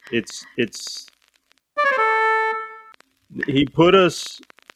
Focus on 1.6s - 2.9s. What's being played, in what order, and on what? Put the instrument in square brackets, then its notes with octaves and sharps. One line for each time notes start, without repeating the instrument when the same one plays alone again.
[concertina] D5
C#5
C5
A4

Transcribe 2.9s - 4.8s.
he put us